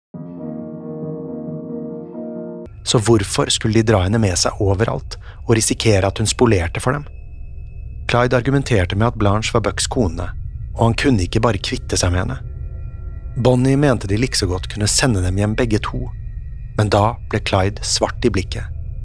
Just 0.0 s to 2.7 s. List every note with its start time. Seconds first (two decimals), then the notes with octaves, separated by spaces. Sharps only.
0.14 F2
0.37 D#3 A#3
0.59 F2
0.80 D#3 A#3
1.02 F2
1.25 D#3 A#3
1.47 F2
1.69 D#3 A#3
1.90 F3
2.13 A#3 D#4 A#4
2.35 F3